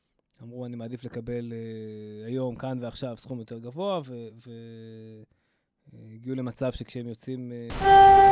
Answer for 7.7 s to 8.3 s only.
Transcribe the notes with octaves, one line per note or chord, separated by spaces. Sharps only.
G4